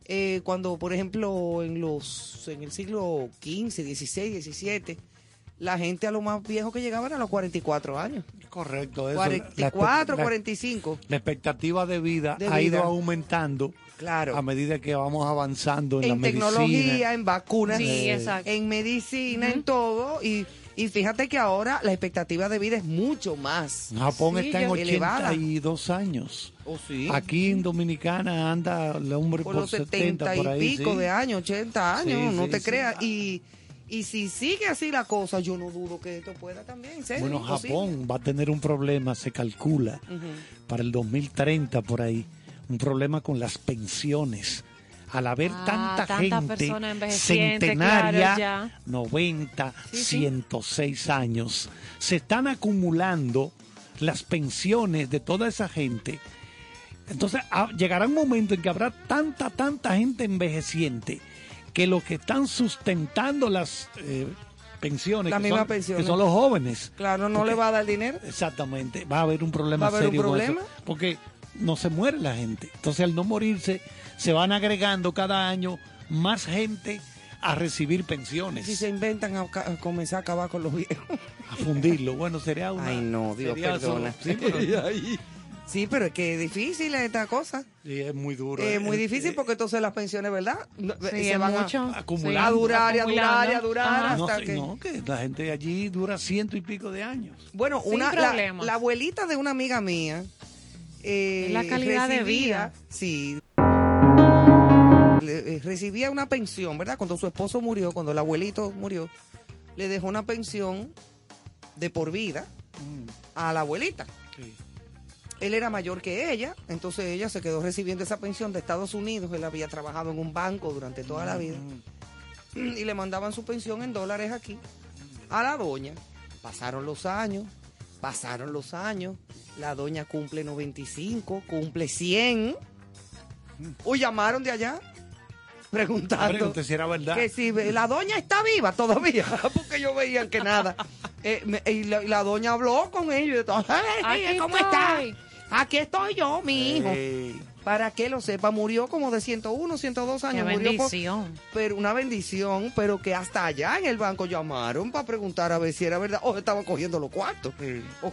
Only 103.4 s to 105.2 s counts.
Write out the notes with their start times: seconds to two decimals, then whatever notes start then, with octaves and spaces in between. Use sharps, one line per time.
103.58 F1
104.02 C#3
104.18 D#4
104.47 C#3 D#4
104.69 C#4
104.91 F1 D#4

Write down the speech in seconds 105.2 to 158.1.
eh, recibía una pensión, ¿verdad? Cuando su esposo murió, cuando el abuelito murió, le dejó una pensión de por vida mm. a la abuelita. Sí él era mayor que ella, entonces ella se quedó recibiendo esa pensión de Estados Unidos, él había trabajado en un banco durante toda la vida y le mandaban su pensión en dólares aquí a la doña. Pasaron los años, pasaron los años, la doña cumple 95, cumple 100. O llamaron de allá preguntando si era verdad. que si la doña está viva todavía, porque yo veía que nada. Eh, y, la, doña habló con ellos y todo, ¿cómo está? Aquí estoy yo, mi hijo. Para que lo sepa, murió como de 101, 102 años. Qué bendición. pero una bendición, pero que hasta allá en el banco llamaron para preguntar a ver si era verdad o estaban cogiendo los cuartos. O